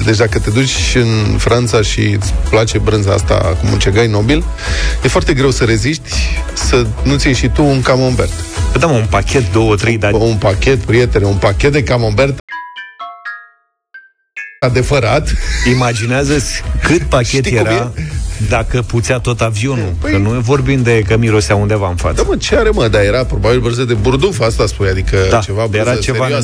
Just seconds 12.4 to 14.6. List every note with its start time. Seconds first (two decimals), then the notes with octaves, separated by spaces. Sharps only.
12.49 B5 G#6 A#6 C7
12.76 G6 A6 D7 F#7 G7
13.00 F5 C#6 E6
13.25 D#6 F6 G#6 A#6
13.94 G6
14.36 G#6 A6 C7 C#7 D#7 E7